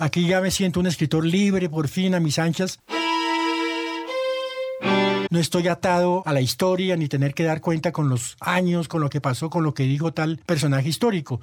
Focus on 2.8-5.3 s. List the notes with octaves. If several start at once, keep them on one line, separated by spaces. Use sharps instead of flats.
E4 A#4 B5
C5
B2 G3 D4